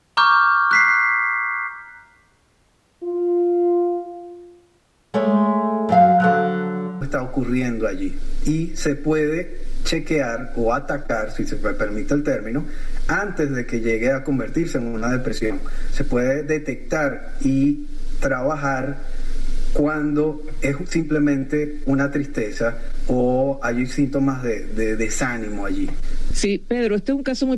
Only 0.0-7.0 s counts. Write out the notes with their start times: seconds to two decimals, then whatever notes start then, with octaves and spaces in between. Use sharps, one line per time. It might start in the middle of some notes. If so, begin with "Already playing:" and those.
0.17 A#5 C#6 D6 F6 G6
0.71 F#6 B6 C7
3.03 F4
5.14 G#3 A3 C#5
5.89 F#2 F#3 F5
6.20 D3 F3 F#3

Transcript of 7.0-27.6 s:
está ocurriendo allí. Y se puede chequear o atacar, si se me permite el término, antes de que llegue a convertirse en una depresión. Se puede detectar y trabajar cuando es simplemente una tristeza o hay síntomas de, de, desánimo allí. Sí, Pedro, este es un caso muy